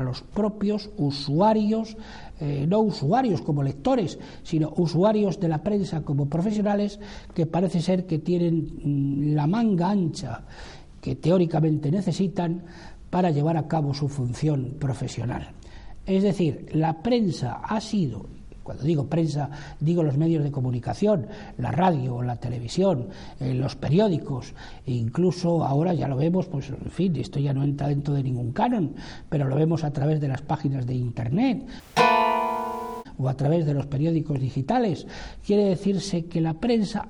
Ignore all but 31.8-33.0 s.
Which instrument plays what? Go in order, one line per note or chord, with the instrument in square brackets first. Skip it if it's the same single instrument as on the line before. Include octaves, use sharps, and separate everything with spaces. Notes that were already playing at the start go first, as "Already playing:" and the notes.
[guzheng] A3 A#3 F4 [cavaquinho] B4 F#5 A5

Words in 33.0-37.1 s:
o a través de los periódicos digitales. Quiere decirse que la prensa